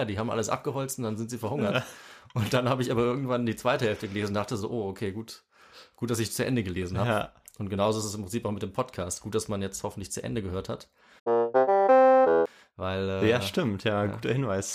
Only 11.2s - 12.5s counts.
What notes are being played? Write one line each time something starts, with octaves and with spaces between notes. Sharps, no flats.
A#2
C3
G3
C4
E2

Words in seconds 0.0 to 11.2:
die haben alles abgeholzt und dann sind sie verhungert. und dann habe ich aber irgendwann die zweite Hälfte gelesen und dachte so, oh, okay, gut, gut, dass ich zu Ende gelesen habe. Ja. Und genauso ist es im Prinzip auch mit dem Podcast. Gut, dass man jetzt hoffentlich zu Ende gehört hat,